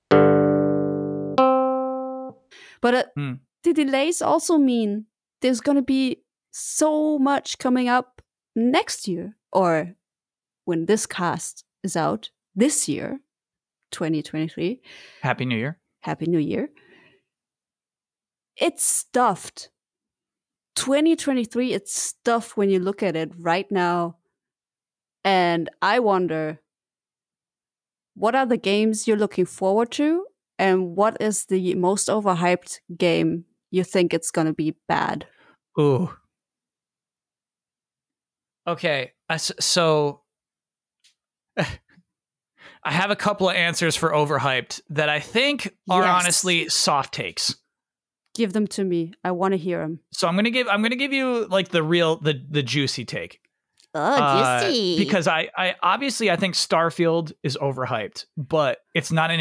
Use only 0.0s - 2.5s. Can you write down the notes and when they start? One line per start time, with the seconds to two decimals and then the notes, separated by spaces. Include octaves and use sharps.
0.11 G2 D3
1.38 C4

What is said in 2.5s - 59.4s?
But uh, Hmm. the delays also mean there's going to be so much coming up next year or when this cast is out this year, 2023. Happy New Year. Happy New Year. It's stuffed. 2023, it's stuffed when you look at it right now. And I wonder what are the games you're looking forward to? And what is the most overhyped game you think it's going to be bad? Ooh. Okay, so I have a couple of answers for overhyped that I think are Yes. honestly soft takes. Give them to me. I want to hear them. So I'm gonna give I'm gonna give you like the real the the juicy take. Oh, Uh, because I I obviously I think Starfield is overhyped, but it's not an